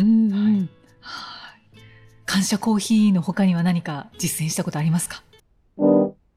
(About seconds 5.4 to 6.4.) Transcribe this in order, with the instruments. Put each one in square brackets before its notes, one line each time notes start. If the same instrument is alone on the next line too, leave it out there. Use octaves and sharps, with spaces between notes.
[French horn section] D#3 G3 B3 D4